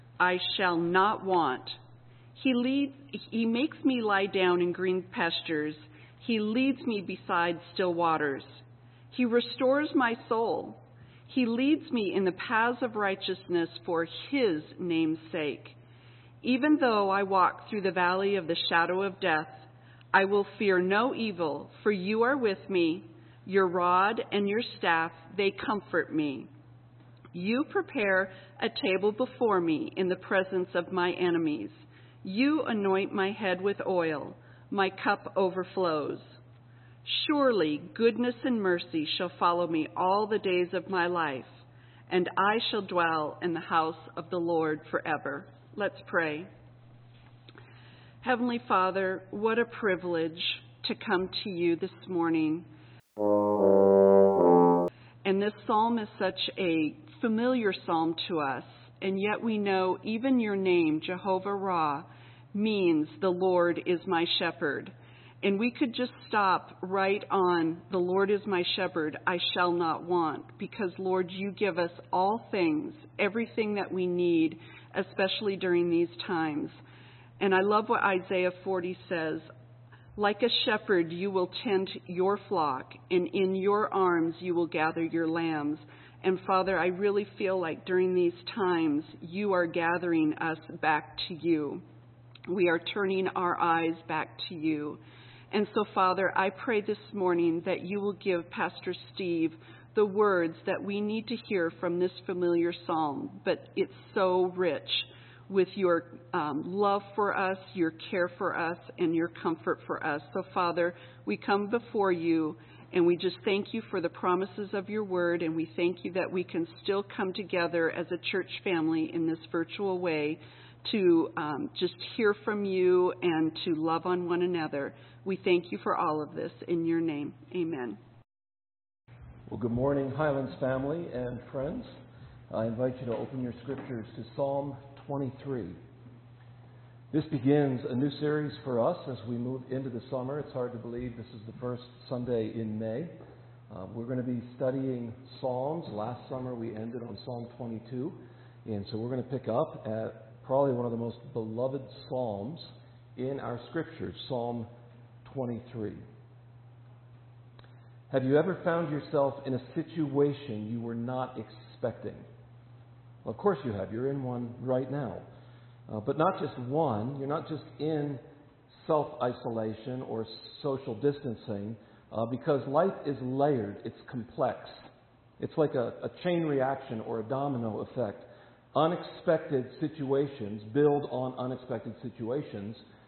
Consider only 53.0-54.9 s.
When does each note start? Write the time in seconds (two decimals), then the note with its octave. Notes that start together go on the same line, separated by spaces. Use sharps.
53.19 G#2
53.58 G2
54.37 F2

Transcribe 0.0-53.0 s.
I shall not want. He leads, he makes me lie down in green pastures. He leads me beside still waters. He restores my soul. He leads me in the paths of righteousness for his name's sake. Even though I walk through the valley of the shadow of death, I will fear no evil, for you are with me. Your rod and your staff, they comfort me. You prepare a table before me in the presence of my enemies. You anoint my head with oil. My cup overflows. Surely goodness and mercy shall follow me all the days of my life, and I shall dwell in the house of the Lord forever. Let's pray. Heavenly Father, what a privilege to come to you this morning